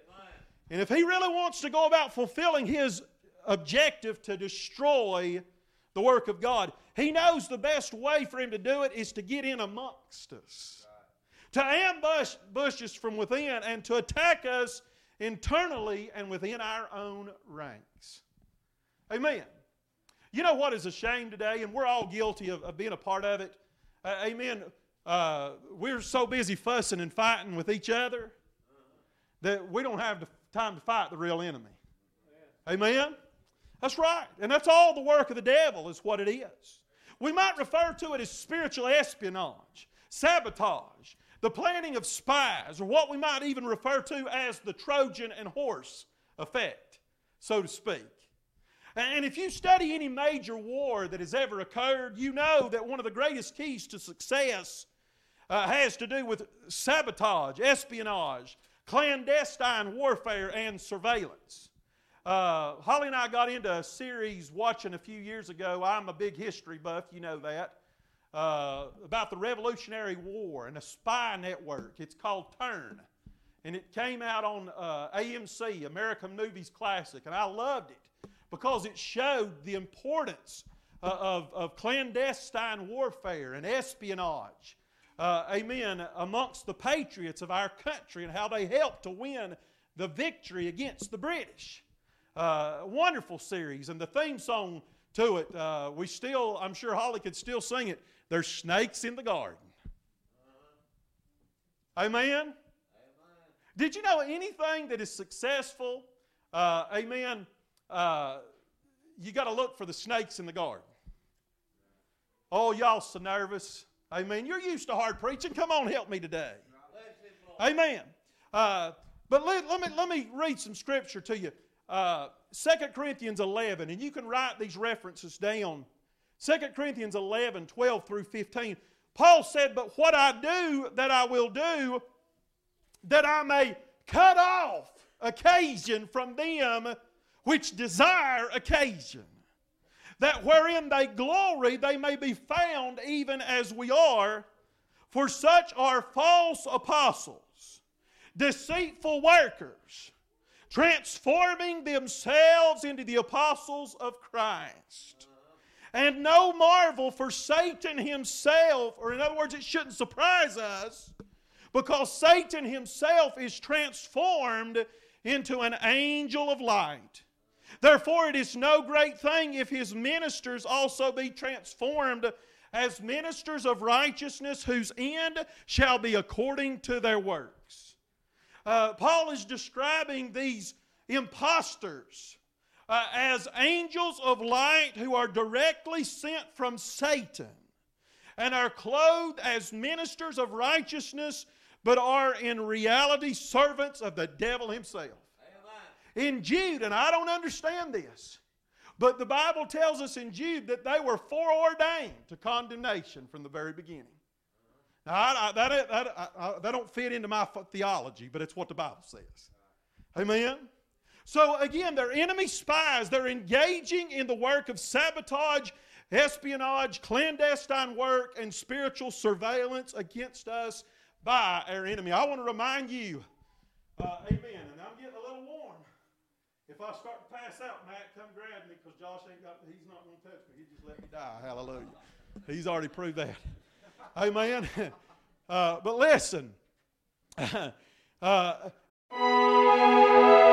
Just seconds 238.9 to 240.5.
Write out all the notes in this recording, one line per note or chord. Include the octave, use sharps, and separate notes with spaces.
B3 G#4 B5
G#5
E5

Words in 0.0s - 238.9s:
And if he really wants to go about fulfilling his objective to destroy the work of God, he knows the best way for him to do it is to get in amongst us, to ambush bush us from within, and to attack us internally and within our own ranks. Amen. You know what is a shame today, and we're all guilty of, of being a part of it. Uh, amen. Uh, we're so busy fussing and fighting with each other that we don't have the time to fight the real enemy. Amen? That's right. And that's all the work of the devil, is what it is. We might refer to it as spiritual espionage, sabotage, the planning of spies, or what we might even refer to as the Trojan and horse effect, so to speak. And if you study any major war that has ever occurred, you know that one of the greatest keys to success uh, has to do with sabotage, espionage, clandestine warfare, and surveillance. Uh, Holly and I got into a series watching a few years ago. I'm a big history buff, you know that. Uh, about the Revolutionary War and a spy network. It's called Turn. And it came out on uh, AMC, American Movies Classic, and I loved it because it showed the importance uh, of, of clandestine warfare and espionage. Uh, amen, amongst the patriots of our country and how they helped to win the victory against the British. Uh, wonderful series, and the theme song to it, uh, we still, I'm sure Holly could still sing it. There's snakes in the garden. Amen? Did you know anything that is successful? Uh, amen. Uh, you got to look for the snakes in the garden. Oh, y'all so nervous. Amen. You're used to hard preaching. Come on, help me today. Amen. Uh, but let, let, me, let me read some scripture to you. Uh, 2 Corinthians 11, and you can write these references down. 2 Corinthians 11, 12 through 15. Paul said, But what I do, that I will do, that I may cut off occasion from them which desire occasion, that wherein they glory they may be found even as we are. For such are false apostles, deceitful workers, transforming themselves into the apostles of Christ. And no marvel, for Satan himself, or in other words, it shouldn't surprise us, because Satan himself is transformed into an angel of light. Therefore, it is no great thing if his ministers also be transformed as ministers of righteousness, whose end shall be according to their works. Uh, Paul is describing these impostors uh, as angels of light who are directly sent from Satan and are clothed as ministers of righteousness, but are in reality servants of the devil himself. In Jude, and I don't understand this, but the Bible tells us in Jude that they were foreordained to condemnation from the very beginning. Now, I, I, that, that, I, that don't fit into my theology, but it's what the Bible says. Amen? So, again, they're enemy spies. They're engaging in the work of sabotage, espionage, clandestine work, and spiritual surveillance against us by our enemy. I want to remind you, uh, amen, and I'm getting a little warm. If I start to pass out, Matt, come grab me because Josh ain't got, he's not going to touch me. He just let me die. Hallelujah. He's already proved that. Amen. Uh, but listen, uh,